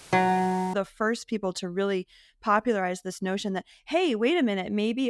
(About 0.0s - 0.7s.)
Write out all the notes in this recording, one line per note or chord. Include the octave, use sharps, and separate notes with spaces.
F#3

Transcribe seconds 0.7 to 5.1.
the first people to really popularize this notion that, hey, wait a minute, maybe